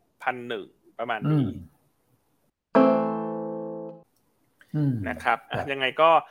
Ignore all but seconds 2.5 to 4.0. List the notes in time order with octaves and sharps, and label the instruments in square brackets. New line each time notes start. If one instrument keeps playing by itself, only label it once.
[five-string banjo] E3 A3 C4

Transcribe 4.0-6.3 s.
นะครับยังไงก็